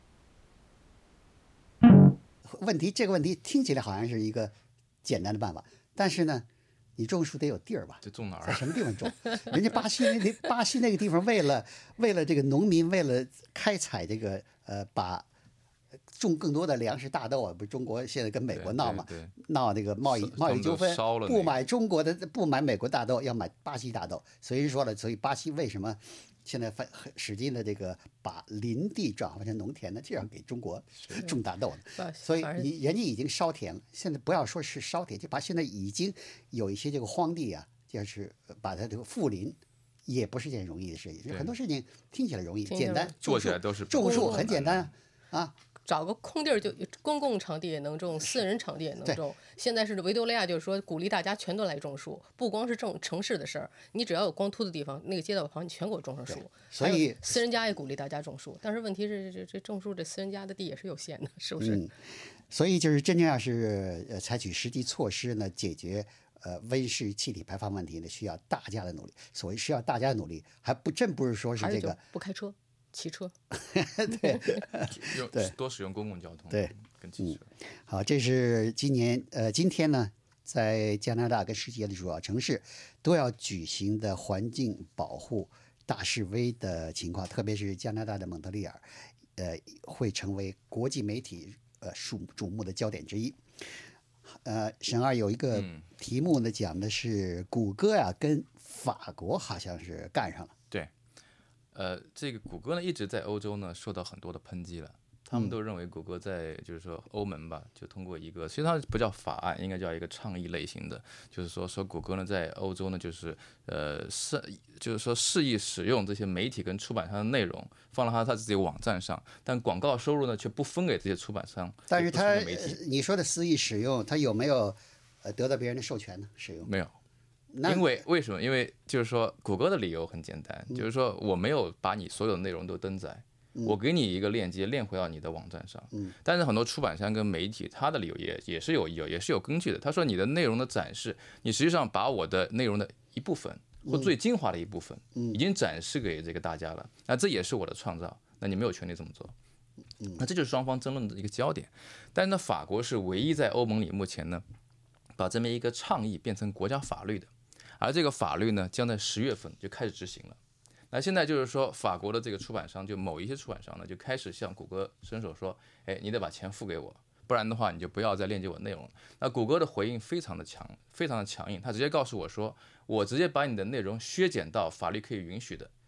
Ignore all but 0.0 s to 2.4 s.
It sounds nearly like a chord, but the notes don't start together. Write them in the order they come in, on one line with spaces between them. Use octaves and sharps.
A#3 C4 F#3 C#3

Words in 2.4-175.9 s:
问题这个问题听起来好像是一个简单的办法，但是呢，你种树得有地儿吧？就种哪儿？在什么地方种？人家巴西那那巴西那个地方，为了为了这个农民，为了开采这个呃，把种更多的粮食大豆啊，不是中国现在跟美国闹嘛对对，闹这个贸易贸易纠纷烧了，那个不买中国的不买美国大豆，要买巴西大豆。所以人说了，所以巴西为什么现在发很使劲的这个把林地转换成农田呢？这样给中国种大豆呢。所以你人家已经烧田了，现在不要说是烧田，就把现在已经有一些这个荒地啊，就是呃把它这个复林，也不是件容易的事情。对很多事情听起来容易，简单，做起来都是种树很简单啊啊，找个空地儿就公共场地也能种，私人场地也能种。现在是维多利亚就是说鼓励大家全都来种树，不光是种城市的事儿，你只要有光秃的地方，那个街道旁你全给我种上树。所以私人家也鼓励大家种树，但是问题是这这这种树这私人家的地也是有限的，是不是？嗯所以就是真正要是呃采取实际措施呢，解决呃温室气体排放问题呢，需要大家的努力。所谓需要大家的努力，还不真不是说是这个不开车，骑车。用 对 多使用公共交通，对，跟骑车。好，这是今年呃今天呢，在加拿大跟世界的主要城市都要举行的环境保护大示威的情况，特别是加拿大的蒙特利尔，呃，会成为国际媒体呃瞩瞩目的焦点之一。呃，沈二有一个嗯题目呢，讲的是谷歌呀、跟法国好像是干上了。对，呃，这个谷歌呢一直在欧洲呢受到很多的抨击了。他们都认为谷歌在就是说欧盟吧，就通过一个，其实它不叫法案，应该叫一个倡议类型的，就是说说谷歌呢在欧洲呢就是呃是就是说肆意使用这些媒体跟出版商的内容放到他他自己网站上，但广告收入呢却不分给这些出版商，但是他你说的肆意使用，他有没有呃得到别人的授权呢？使用？没有。那因为为什么？因为就是说，谷歌的理由很简单，就是说我没有把你所有的内容都登载，我给你一个链接链回到你的网站上。但是很多出版商跟媒体，他的理由也也是有有也是有根据的。他说你的内容的展示，你实际上把我的内容的一部分或最精华的一部分，已经展示给这个大家了。那这也是我的创造，那你没有权利这么做。那这就是双方争论的一个焦点。但是呢，法国是唯一在欧盟里目前呢，把这么一个倡议变成国家法律的。而这个法律呢，将在十月份就开始执行了。那现在就是说，法国的这个出版商，就某一些出版商呢，就开始向谷歌伸手说：“哎，你得把钱付给我，不然的话，你就不要再链接我内容了。”那谷歌的回应非常的强，非常的强硬，他直接告诉我说：“我直接把你的内容削减到法律可以允许的，